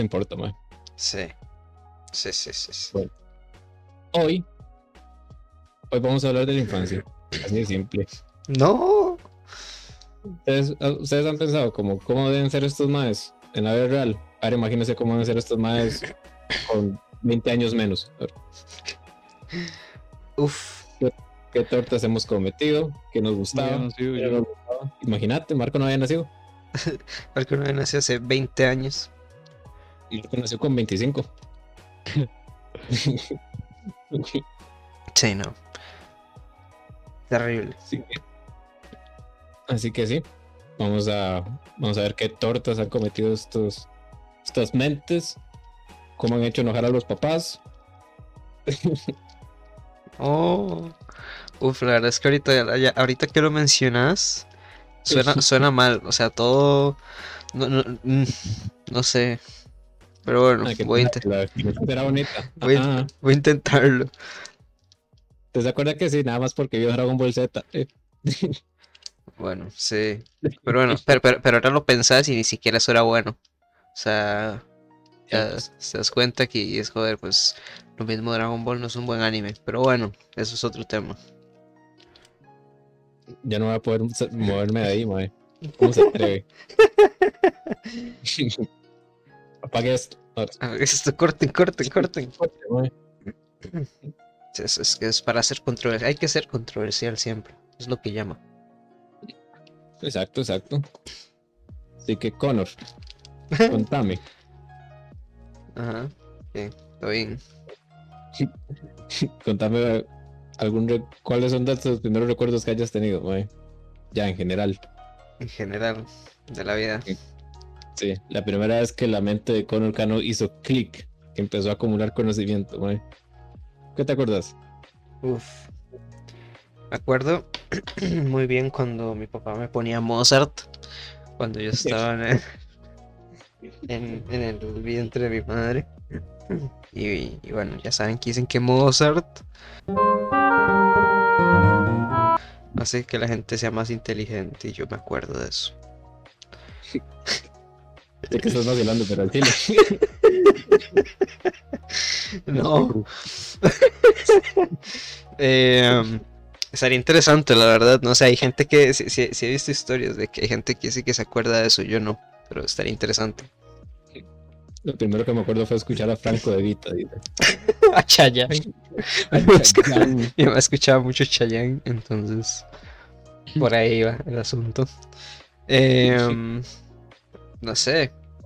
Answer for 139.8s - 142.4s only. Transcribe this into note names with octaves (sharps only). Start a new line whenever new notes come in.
G3
G#3 C5
C#4 G4
A#4
G#3
G3 A#4
G#3
G3
F3
G2
G#2
A#2
C3 E4
A#2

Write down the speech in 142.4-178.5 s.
hace que la gente sea más inteligente. Y yo me acuerdo de eso. Que estás vacilando, pero al chile. No. Eh, um, estaría interesante, la verdad. No sé, hay gente que. Sí he visto historias de que hay gente que sí que se acuerda de eso. Yo no. Pero estaría interesante. Lo primero que me acuerdo fue escuchar a Franco de Vita. dice. A Chayanne. Mi mamá escuchaba mucho Chayanne, entonces. Por ahí iba el asunto. Eh, no sé.